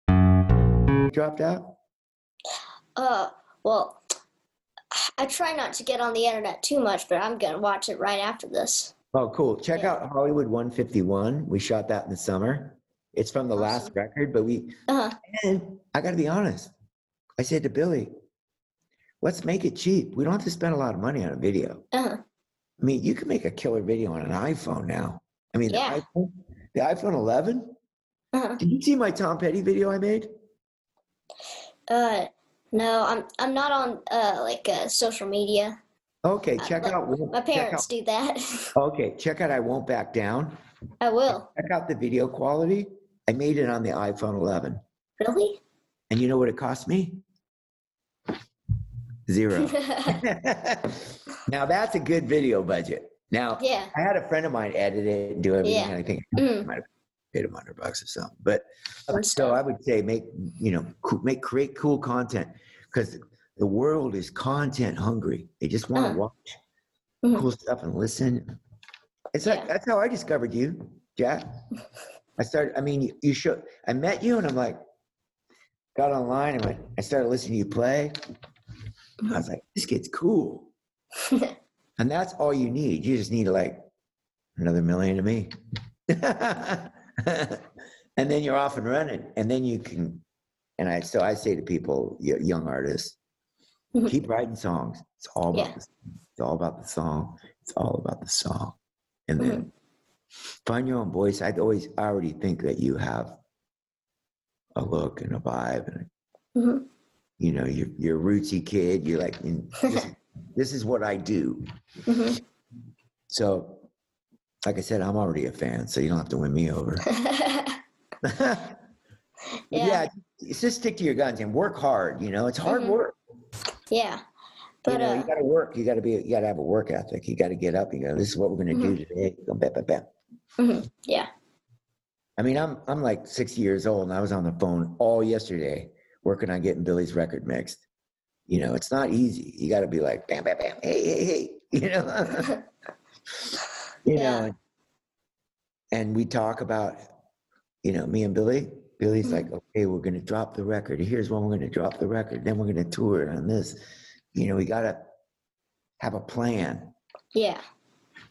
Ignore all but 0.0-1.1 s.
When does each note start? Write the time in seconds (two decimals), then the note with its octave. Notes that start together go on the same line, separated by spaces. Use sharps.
0.08 F#2
0.49 A#1
0.88 C#3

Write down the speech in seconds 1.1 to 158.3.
dropped out? Uh, well, I try not to get on the internet too much, but I'm gonna watch it right after this. Oh, cool. Check Yeah. out Hollywood 151. We shot that in the summer. It's from the last record, but we Uh huh. And I got to be honest. I said to Billy, let's make it cheap. We don't have to spend a lot of money on a video. Uh huh. I mean, you can make a killer video on an iPhone now. I mean, Yeah. the, iPhone, the iPhone 11. Uh-huh. Did you see my Tom Petty video I made? Uh, no, I'm I'm not on uh like uh, social media. Okay, Uh, check look, out. My parents do that. okay, check out. I won't back down. I will. Check out the video quality. I made it on the iPhone 11, Really? and you know what it cost me? Zero. now that's a good video budget. Now yeah. I had a friend of mine edit it and do everything, Yeah. and I think Mm. I might have paid him hundred bucks or something. But Fun so. I would say make you know make create cool content because the world is content hungry. They just want to Uh-huh. watch Mhm. cool stuff and listen. It's like Yeah. that's how I discovered you, Jack. I started. I mean, you, you show. I met you, and I'm like, got online and went. I started listening to you play. I was like, this kid's cool. and that's all you need. You just need like another million of me. and then you're off and running. And then you can, and I, so I say to people, young artists, Mhm. keep writing songs. It's all about, Yeah. the, it's all about the song. It's all about the song. And then find your own voice. I'd always, I already think that you have a look and a vibe and, Mhm. You know, you're, you're a rootsy kid. You're like, this, this is what I do. Mhm. So, like I said, I'm already a fan, so you don't have to win me over. yeah. Yeah. just stick to your guns and work hard. You know, it's hard Mhm. work. yeah. But you know, uh, you got to work. You got to be. You got to have a work ethic. You got to get up. You go. This is what we're going to do today. Go, bam, bam, bam. mhm, yeah. I mean, I'm I'm like 60 years old, and I was on the phone all yesterday working on getting Billy's record mixed. You know, it's not easy. You got to be like, bam, bam, bam. Hey, hey, hey. You know. you Yeah. know. And we talk about, you know, me and Billy. Billy's Mhm. like, okay, we're gonna drop the record. Here's when we're gonna drop the record. Then we're gonna tour on this. You know, we gotta have a plan. Yeah.